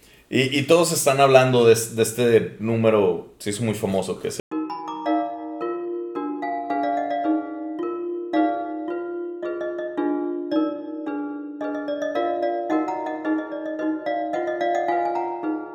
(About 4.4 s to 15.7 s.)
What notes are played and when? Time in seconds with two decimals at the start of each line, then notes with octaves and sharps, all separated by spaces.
4.51 D#4 F#4 A#4
4.70 G#5 B5
4.88 A#5 D6
5.06 D#4 A#4 D5 F5
5.61 F4 A#4
6.15 D4 F#4 A#4
6.42 F5 G#5
6.70 D4 G#4 B4 F5 G#5
6.83 D5 F5
6.97 D#5 F#5
7.10 D5 F5
7.24 D#4 G#4 B4
7.79 F4 A#4
8.33 D#4 G#4 B4 D5 F5
8.88 F4 B4
9.43 F4 G#4 B4 D#5
9.61 D#5
9.78 D#5
9.97 D4 F4 G#4 B4
10.51 D#4 A#4 D5
11.06 D4 G#4 B4
11.61 D4 G#4 B4 D#5
11.75 D#5
11.88 D5
12.02 D#5
12.15 F4 A#4 D5 F5
12.43 D5 F5
12.70 D#4 F#4 A#4 D#5 F#5
12.88 F#5 A#5
13.06 D#5 F#5
13.25 D#4 G#4 B4 D#5
13.38 D#5
13.52 D5
13.66 D#5
13.79 D#4 F#4 B4 D#5
14.06 D5 F5
14.33 F4 B4 D#5 F#5
14.47 D#5
14.61 D5 F5
14.75 D#5 F#5
14.88 F4 B4 F5 G#5
15.05 G#5
15.15 F#5 A#5
15.43 D#4 G#4 B4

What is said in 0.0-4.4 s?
Y, y todos están hablando de, de, este número, se hizo muy famoso, que es